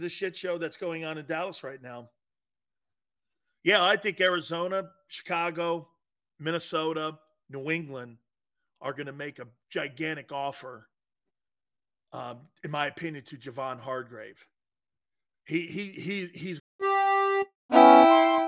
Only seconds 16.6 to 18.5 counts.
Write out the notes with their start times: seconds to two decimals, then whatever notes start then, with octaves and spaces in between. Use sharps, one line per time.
16.82 G4
17.72 B3 C#4 E4 G5
18.11 C6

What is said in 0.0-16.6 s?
the shit show that's going on in Dallas right now. Yeah, I think Arizona, Chicago, Minnesota, New England are going to make a gigantic offer, um, in my opinion, to Javon Hargrave. He he he he's